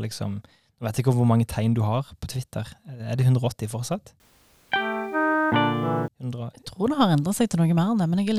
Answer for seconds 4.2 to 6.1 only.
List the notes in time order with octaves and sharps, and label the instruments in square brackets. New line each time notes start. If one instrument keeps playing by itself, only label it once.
[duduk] A3 [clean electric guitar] G4 G5
[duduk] D#4
[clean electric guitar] A#2 D3 D5 [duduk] D4
[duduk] E3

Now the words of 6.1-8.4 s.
100, Jeg tror det har endra seg til noe mer enn det, men jeg er